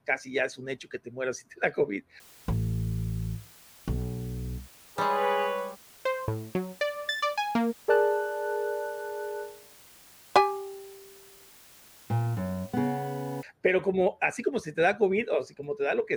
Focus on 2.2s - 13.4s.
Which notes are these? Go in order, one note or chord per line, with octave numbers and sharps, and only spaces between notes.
A1
B1
G3 G#3 G#4 B4 C#5
C5
A2
F#3
D5
A6
D5
G#5
A#3
G#4 A#4 D5 A5 F#6
G4 G#5
A#2
F#2
C#3 B3